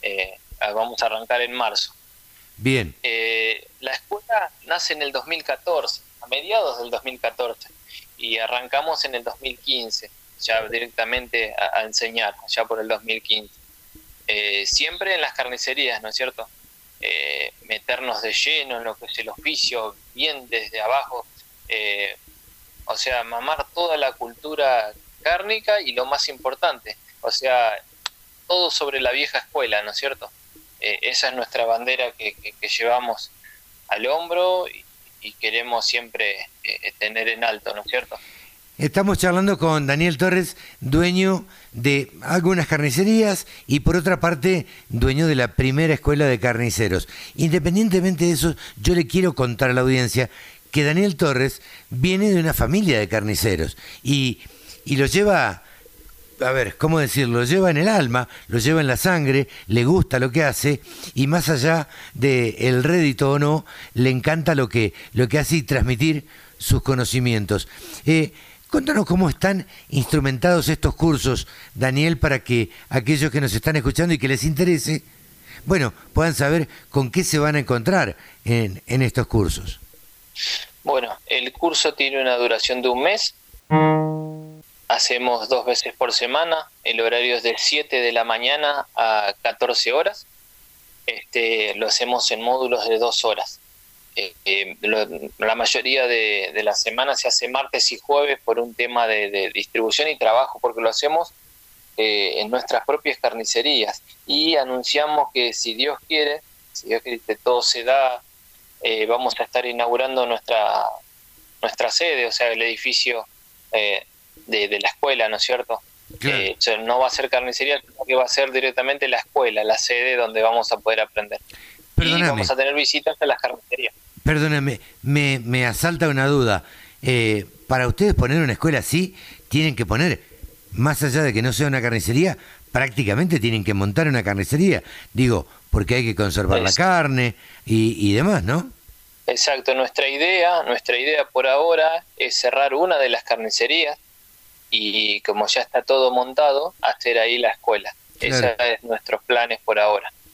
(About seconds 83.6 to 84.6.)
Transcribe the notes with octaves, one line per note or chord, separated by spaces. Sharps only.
D#3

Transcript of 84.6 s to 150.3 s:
hacemos dos veces por semana, el horario es de 7 de la mañana a 14 horas, este, lo hacemos en módulos de dos horas. Eh, eh, la mayoría de, de, la semana se hace martes y jueves por un tema de, distribución y trabajo, porque lo hacemos eh, en nuestras propias carnicerías. Y anunciamos que si Dios quiere, si Dios quiere que todo se da, vamos a estar inaugurando nuestra, nuestra sede, o sea, el edificio de, la escuela, ¿no es cierto? no va a ser carnicería, sino que va a ser directamente la escuela, la sede donde vamos a poder aprender. Y vamos a tener visitas a las carnicerías. Perdóname, me, me asalta una duda. Eh, para ustedes poner una escuela así, tienen que poner, más allá de que no sea una carnicería, prácticamente tienen que montar una carnicería. Digo, porque hay que conservar la carne y, y demás, ¿no? Exacto, nuestra idea, nuestra idea por ahora es cerrar una de las carnicerías y como ya está todo montado, hacer ahí la escuela. Esos es nuestros planes por ahora.